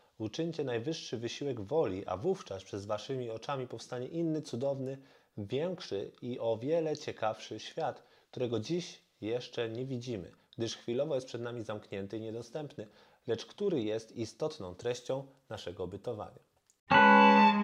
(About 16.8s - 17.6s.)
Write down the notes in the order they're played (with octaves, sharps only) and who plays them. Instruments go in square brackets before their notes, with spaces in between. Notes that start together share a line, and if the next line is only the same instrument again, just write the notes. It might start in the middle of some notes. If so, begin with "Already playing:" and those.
[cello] G#3 [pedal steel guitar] C#4 B4 [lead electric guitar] A5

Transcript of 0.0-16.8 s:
Uczyńcie najwyższy wysiłek woli, a wówczas przez waszymi oczami powstanie inny, cudowny, większy i o wiele ciekawszy świat, którego dziś jeszcze nie widzimy, gdyż chwilowo jest przed nami zamknięty i niedostępny, lecz który jest istotną treścią naszego bytowania.